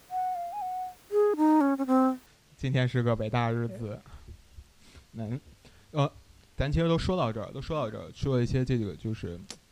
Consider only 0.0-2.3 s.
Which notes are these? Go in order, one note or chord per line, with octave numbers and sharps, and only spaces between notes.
F#5
F5
G#5
F#5
G#4
D#4
C#4
C#4
C4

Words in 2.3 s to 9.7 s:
今天是个伟大日子。能，呃。咱其实都说到这儿，都说到这儿，说一些这个就是